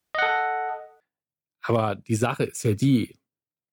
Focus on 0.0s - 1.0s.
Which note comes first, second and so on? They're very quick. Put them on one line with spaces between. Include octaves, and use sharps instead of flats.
D#5 F#5 A4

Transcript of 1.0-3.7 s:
Aber die Sache ist ja die,